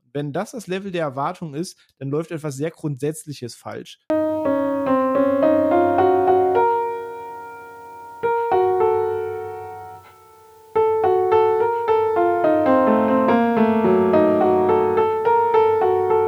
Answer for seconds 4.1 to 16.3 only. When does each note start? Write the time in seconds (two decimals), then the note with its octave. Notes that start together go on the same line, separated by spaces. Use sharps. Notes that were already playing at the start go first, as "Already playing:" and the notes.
Already playing: D#4
4.45 C#4
4.86 C4
5.15 C#4
5.43 D#4
5.71 F4
5.98 F#4
6.27 F#4
6.55 A#4
8.23 A#4
8.52 F#4
8.80 A4
10.76 A4
11.04 F#4
11.32 A4
11.60 A#4
11.88 A4
12.16 F4
12.44 D#4
12.66 C4
12.87 A3
13.08 C4
13.28 A#3
13.57 A3
13.84 F#3
14.13 D#4
14.41 F#4
14.69 A4
14.97 A4
15.25 A#4
15.54 A4
15.81 F#4
16.10 A4